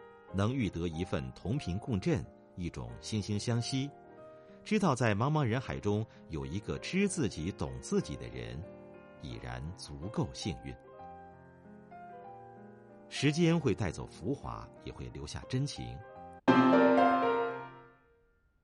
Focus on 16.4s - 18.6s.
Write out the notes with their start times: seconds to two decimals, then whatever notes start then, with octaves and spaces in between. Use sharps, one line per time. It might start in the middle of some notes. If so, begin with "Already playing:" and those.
16.48 C3 F3 C4 C5
16.73 A#4 D5
16.97 C5 F5
17.22 A#4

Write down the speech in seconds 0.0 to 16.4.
能遇得一份同频共振，一种惺惺相惜，知道在茫茫人海中有一个知自己、懂自己的人，已然足够幸运。时间会带走浮华，也会留下真情。